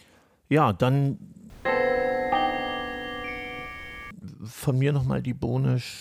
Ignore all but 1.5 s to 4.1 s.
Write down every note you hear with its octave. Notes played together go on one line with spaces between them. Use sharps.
F2 D3 B3 C4 A4 G#6 A#6 C7
D#4 G5 D6 A#6 G7
C#7 D7